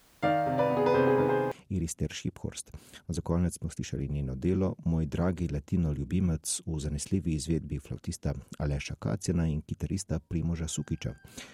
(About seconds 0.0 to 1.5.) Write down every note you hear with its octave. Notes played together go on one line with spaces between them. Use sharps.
D#3 D5 F5
C3
B4 D5
B3
G#4
B4
C3 G#4 C5
G#4
D#3 B4
G#4 C5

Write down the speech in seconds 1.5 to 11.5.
Iris Tership-Horst. Za konec smo slišali njeno delo, moj dragi latino ljubimec v zanesljivi izvedbi flautista Aleša Kacjana in kitarista Primoža Sukiča.